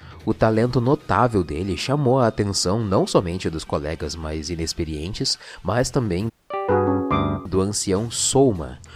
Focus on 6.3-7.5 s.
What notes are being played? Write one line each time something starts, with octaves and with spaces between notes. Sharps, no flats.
G4 D5
G2 F#4 G#4 B4
C#4
D2 G2 C6 D6 D#6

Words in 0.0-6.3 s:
O talento notável dele chamou a atenção não somente dos colegas mais inexperientes, mas também